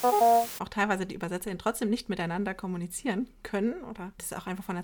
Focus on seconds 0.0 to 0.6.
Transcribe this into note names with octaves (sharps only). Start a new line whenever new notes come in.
B3
G#4
A#3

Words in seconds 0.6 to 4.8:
auch teilweise die UbersetzerInnen trotzdem nicht miteinander kommunizieren können oder das auch einfach von der